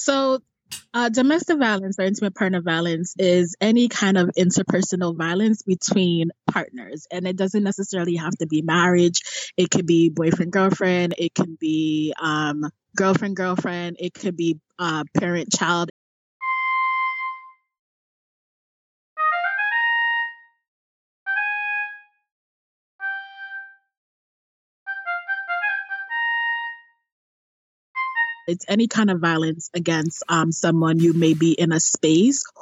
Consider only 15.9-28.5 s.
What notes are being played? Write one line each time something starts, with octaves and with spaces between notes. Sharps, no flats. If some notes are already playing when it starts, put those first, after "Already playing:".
C6
D#5
F5
G5
G#5
A#5
G5
G#5
G5
G5
F5
G5
F5
G#5
G5
G5
A#5
C6
A#5